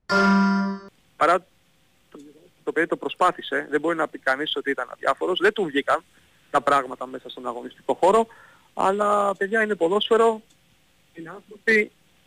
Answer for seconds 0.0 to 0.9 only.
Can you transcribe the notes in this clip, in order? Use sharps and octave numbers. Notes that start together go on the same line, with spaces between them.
G3 F4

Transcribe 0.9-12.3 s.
παρά το γεγονός ότι το παιδί το προσπάθησε. Δεν μπορεί να πει κανείς ότι ήταν αδιάφορος. Δεν του βγήκαν τα πράγματα μέσα στον αγωνιστικό χώρο. Αλλά παιδιά είναι ποδόσφαιρο, είναι άνθρωποι,